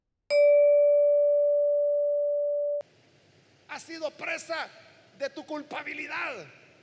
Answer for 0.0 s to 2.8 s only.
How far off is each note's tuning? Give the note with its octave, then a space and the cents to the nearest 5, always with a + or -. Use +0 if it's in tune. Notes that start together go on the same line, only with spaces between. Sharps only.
D5 -15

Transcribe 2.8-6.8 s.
Has sido presa de tu culpabilidad,